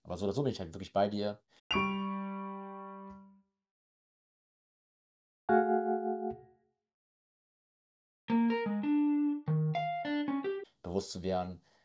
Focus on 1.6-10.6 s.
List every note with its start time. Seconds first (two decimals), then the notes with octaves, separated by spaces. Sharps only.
1.71 G3 C#6 D7 F7
5.49 A3 F#4 G#4 F5 F#5 G#5
8.30 A#3
8.50 A#4
8.66 G#3
8.83 D4
9.48 D#3
9.75 F5
10.05 D4
10.28 C#4
10.44 G4